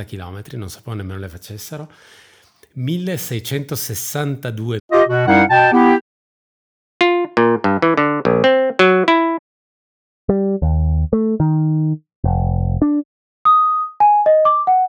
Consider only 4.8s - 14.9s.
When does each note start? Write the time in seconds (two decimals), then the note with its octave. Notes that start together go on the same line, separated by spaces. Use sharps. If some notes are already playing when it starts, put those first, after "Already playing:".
4.92 F4 G4 D#5
5.09 B2 F#4
5.28 F#2 G3 D#4 E4 F5 F#5
5.50 B2 G5 A5
5.73 B3 E4 G4
7.01 F4
7.37 A#2
7.64 G2
7.82 E3
7.97 D3
8.25 A#1
8.44 C4
8.79 F#3
9.08 E4
10.29 G3
10.62 D#2
11.13 A3
11.40 D#3
12.24 F1
12.82 D4
13.45 D#6
14.00 G#5
14.26 D#5
14.45 D6
14.67 F#5